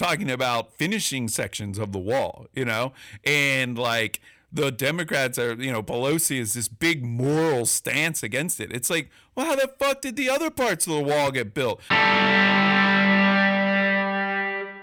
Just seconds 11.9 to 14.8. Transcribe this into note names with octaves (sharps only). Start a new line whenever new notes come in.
G3 A4